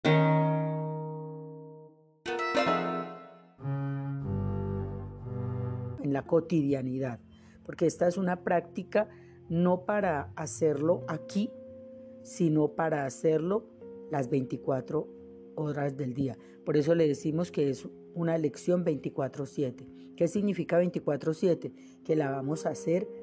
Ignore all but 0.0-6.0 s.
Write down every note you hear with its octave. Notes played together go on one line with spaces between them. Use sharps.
D#3 C#4
A3 B3 F4 A#4
E5
A3 C4 D#4 F4 D5 F5 E6
F3 D#4 G#4 D#5 E5 F#5
C#3
G1 G2
G2 B2